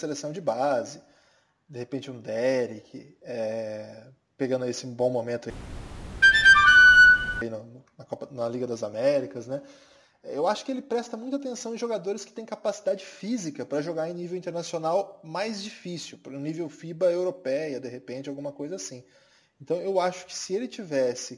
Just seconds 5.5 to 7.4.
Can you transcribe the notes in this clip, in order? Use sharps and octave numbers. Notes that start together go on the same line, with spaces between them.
G6
A6
G6
D6
F#6